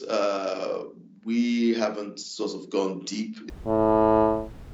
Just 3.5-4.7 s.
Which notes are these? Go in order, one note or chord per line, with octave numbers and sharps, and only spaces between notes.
A2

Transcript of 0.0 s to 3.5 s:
uh, we haven't sort of gone deep